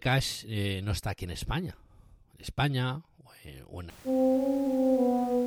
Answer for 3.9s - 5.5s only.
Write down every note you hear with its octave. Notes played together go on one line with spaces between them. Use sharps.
C4
C#4
C4
B3